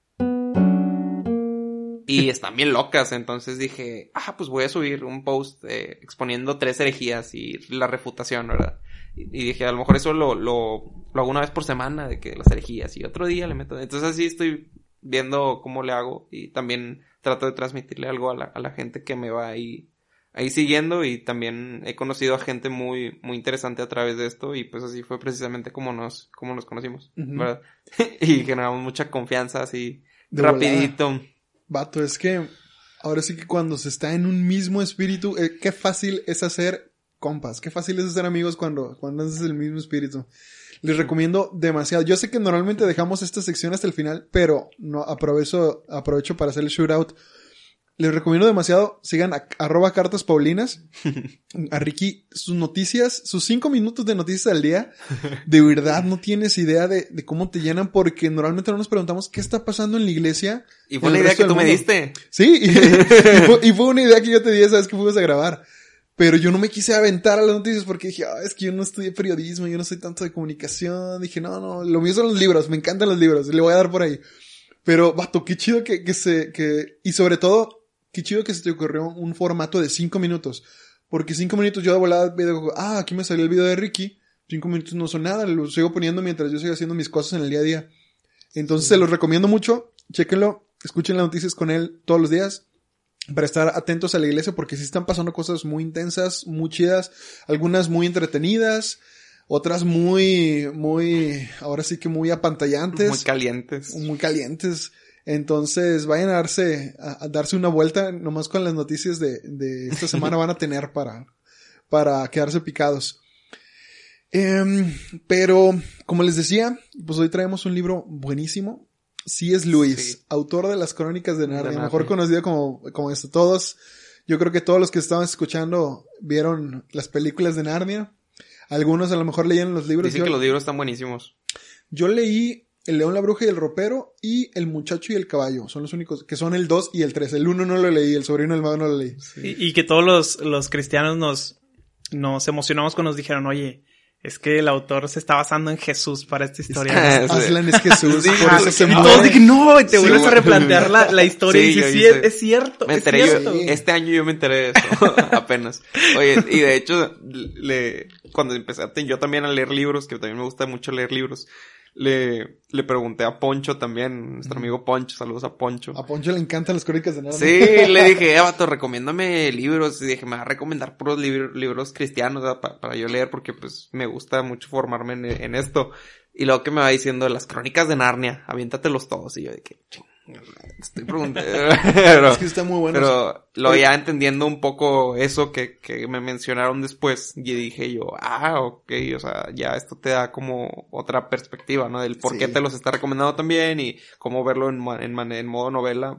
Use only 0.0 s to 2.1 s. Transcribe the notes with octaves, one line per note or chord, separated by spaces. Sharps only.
B3
F#3 A3 C#4 D4
A#3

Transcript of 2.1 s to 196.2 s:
Y están bien locas, entonces dije, ah, pues voy a subir un post eh, exponiendo tres herejías y la refutación, ¿verdad? Y, y dije, a lo mejor eso lo, lo, lo hago una vez por semana, de que las herejías, y otro día le meto. Entonces así estoy viendo cómo le hago y también trato de transmitirle algo a la, a la gente que me va ahí, ahí siguiendo y también he conocido a gente muy, muy interesante a través de esto y pues así fue precisamente como nos, como nos conocimos. ¿verdad? y generamos mucha confianza así, De rapidito. Vato, es que ahora sí que cuando se está en un mismo espíritu, eh, qué fácil es hacer compas, qué fácil es hacer amigos cuando, cuando haces el mismo espíritu. Les recomiendo demasiado. Yo sé que normalmente dejamos esta sección hasta el final, pero no aprovecho, aprovecho para hacer el shootout. Les recomiendo demasiado, sigan a, arroba cartas paulinas, a Ricky, sus noticias, sus cinco minutos de noticias al día, de verdad no tienes idea de, de cómo te llenan porque normalmente no nos preguntamos qué está pasando en la iglesia. Y fue una idea que tú me diste. Sí, y, y fue, y fue una idea que yo te di esa vez que fuimos a grabar. Pero yo no me quise aventar a las noticias porque dije, "Ah, es que yo no estudié periodismo, yo no soy tanto de comunicación. Dije, no, no, lo mío son los libros, me encantan los libros, le voy a dar por ahí. Pero, vato, qué chido que, que se, que, y sobre todo, qué chido que se te ocurrió un formato de cinco minutos. Porque cinco minutos yo de volada video, ah, aquí me salió el video de Ricky. Cinco minutos no son nada, lo sigo poniendo mientras yo sigo haciendo mis cosas en el día a día. Entonces se los recomiendo mucho, chéquenlo, escuchen las noticias con él todos los días para estar atentos a la iglesia porque sí están pasando cosas muy intensas, muy chidas, algunas muy entretenidas, otras muy, muy, ahora sí que muy apantallantes, Muy calientes. muy calientes. Entonces vayan a darse, a, a darse una vuelta, nomás con las noticias de, de esta semana van a tener para, para quedarse picados. Em, pero, como les decía, pues hoy traemos un libro buenísimo. C.S. Lewis, Sí. autor de las crónicas de Narnia, mejor conocido como, como esto. Todos, yo creo que todos los que estaban escuchando vieron las películas de Narnia. Algunos a lo mejor leyeron los libros. Dicen Yo- que los libros están buenísimos. yo leí El león, la bruja y el ropero y el muchacho y el caballo. Son los únicos, que son el 2 y el 3. El 1 no lo leí, el sobrino del mago no lo leí. Y, y que todos los, los cristianos nos, nos emocionamos cuando nos dijeron, oye, es que el autor se está basando en Jesús para esta historia. Sí. Aslan es Jesús, por Ah, eso se muere. dije, no, y te Sí, vuelves a replantear la, la historia Sí, y dices, yo sí, es, es cierto, Me es enteré yo, cierto. este año yo me enteré de eso, apenas. Oye, y de hecho, le, cuando empecé yo también a leer libros, que también me gusta mucho leer libros, le, le pregunté a Poncho también, nuestro amigo Poncho, saludos a Poncho. A Poncho le encantan las crónicas de Narnia. Sí, le dije, eh, vato, recomiéndame libros. Y dije, me va a recomendar puros libr- libros cristianos ¿verdad? Pa- para yo leer porque pues me gusta mucho formarme en, en esto. Y luego que me va diciendo las crónicas de Narnia, aviéntatelos todos. Y yo de que, ching, estoy preguntando. pero, Es que está muy bueno. pero lo ya entendiendo un poco eso que, que me mencionaron después, y dije yo, ah, ok, o sea, ya esto te da como otra perspectiva, ¿no? Del por Sí. qué te los está recomendando también y cómo verlo en, en, man- en modo novela,